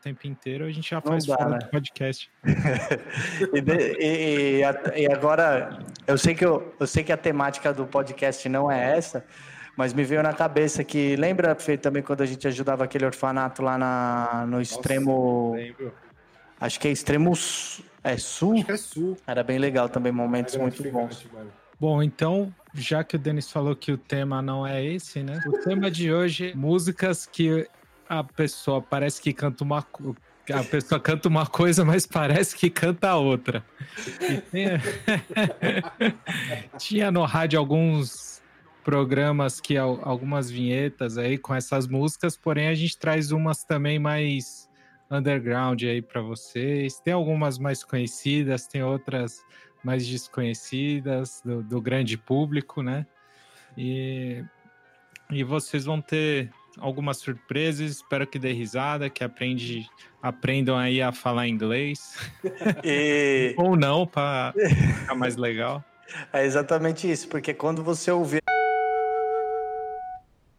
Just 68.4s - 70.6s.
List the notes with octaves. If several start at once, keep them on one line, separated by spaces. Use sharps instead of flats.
A4 F#5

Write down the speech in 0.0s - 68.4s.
tempo inteiro, a gente já faz dá, fora né? do podcast. E, de- e- e a- e agora, eu sei, que eu, eu sei que a temática do podcast não é essa, mas me veio na cabeça que. Lembra, Fê, também quando a gente ajudava aquele orfanato lá na, no extremo. Lembro. Acho que é extremo é sul? Acho que é sul. Era bem legal também, momentos muito bons. mano. Bom, então, já que o Denis falou que o tema não é esse, né? O tema de hoje, músicas que a pessoa parece que canta uma a pessoa canta uma coisa, mas parece que canta outra. Tinha no rádio alguns programas que al- algumas vinhetas aí com essas músicas, porém a gente traz umas também mais underground aí para vocês. Tem algumas mais conhecidas, tem outras mais desconhecidas do, do grande público, né? E, e vocês vão ter algumas surpresas, espero que dê risada, que aprende, aprendam aí a falar inglês, E, ou não, para ficar mais legal. É exatamente isso, porque quando você ouvir